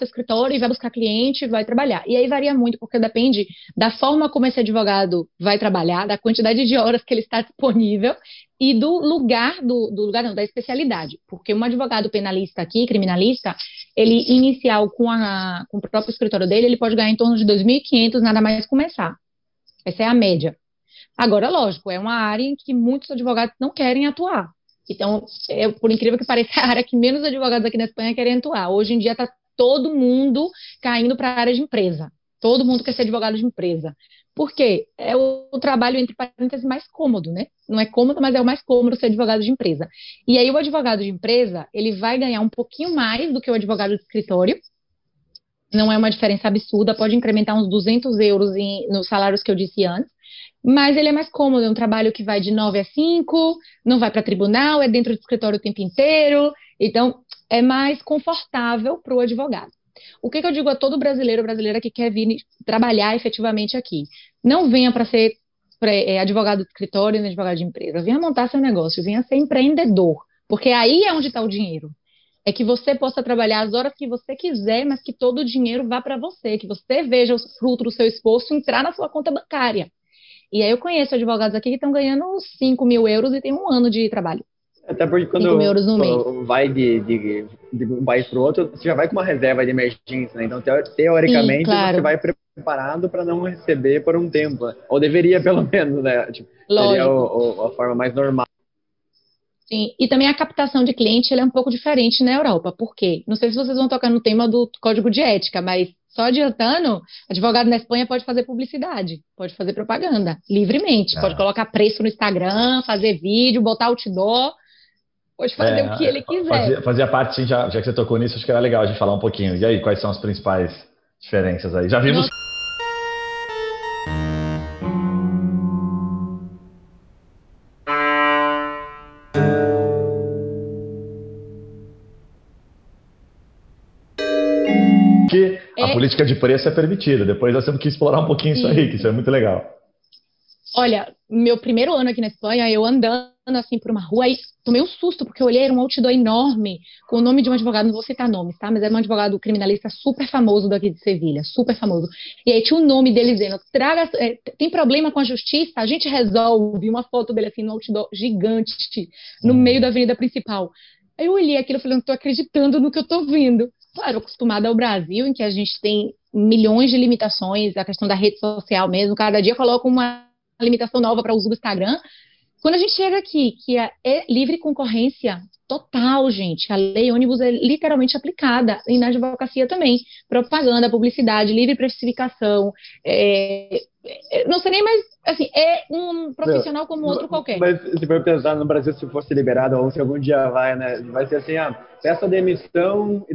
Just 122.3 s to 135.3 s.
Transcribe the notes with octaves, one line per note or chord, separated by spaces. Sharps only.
F6
A#4
A4
A#5
D#2
F#2 F3 F#3
D3
G#2 D3
D4 G4 G#4 A#4 B4 D#5
F#3 G#3 C#4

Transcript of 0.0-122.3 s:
seu escritório e vai buscar cliente, vai trabalhar. E aí varia muito, porque depende da forma como esse advogado vai trabalhar, da quantidade de horas que ele está disponível e do lugar, do, do lugar não, da especialidade. Porque um advogado penalista aqui, criminalista, ele inicial com, a, com o próprio escritório dele, ele pode ganhar em torno de 2.500, nada mais começar. Essa é a média. Agora, lógico, é uma área em que muitos advogados não querem atuar. Então, é, por incrível que pareça, é a área que menos advogados aqui na Espanha querem atuar. Hoje em dia está todo mundo caindo para a área de empresa. Todo mundo quer ser advogado de empresa. Por quê? É o, o, trabalho, entre parênteses, mais cômodo, né? Não é cômodo, mas é o mais cômodo ser advogado de empresa. E aí, o advogado de empresa, ele vai ganhar um pouquinho mais do que o advogado de escritório. Não é uma diferença absurda, pode incrementar uns 200 euros em, nos salários que eu disse antes mas ele é mais cômodo, é um trabalho que vai de 9 a 5, não vai para tribunal, é dentro do escritório o tempo inteiro, então é mais confortável para o advogado. O que, que eu digo a todo brasileiro brasileira que quer vir trabalhar efetivamente aqui? Não venha para ser é, advogado de escritório nem advogado de empresa. Venha montar seu negócio, venha ser empreendedor, porque aí é onde está o dinheiro. É que você possa trabalhar as horas que você quiser, mas que todo o dinheiro vá para você, que você veja os frutos do seu esforço entrar na sua conta bancária. E aí eu conheço advogados aqui que estão ganhando 5 mil euros e tem um ano de trabalho. Até porque quando vai de, de, de, um país para o outro, você já vai com uma reserva de emergência, né? Então, teoricamente, Sim, claro. você vai preparado para não receber por um tempo. Ou deveria, pelo menos, né? Tipo, seria o, o, a forma mais normal. Sim, e também a captação de cliente é um pouco diferente na Europa. Por quê? Não sei se vocês vão tocar no tema do código de ética, mas só adiantando, advogado na Espanha pode fazer publicidade, pode fazer propaganda, livremente. Pode colocar preço no Instagram, fazer vídeo, botar outdoor Pode fazer é, o que ele quiser. Fazia, fazia parte, sim, já, já que você tocou nisso, acho que era legal a gente falar um pouquinho. E aí, quais são as principais diferenças aí? Já vimos Nossa,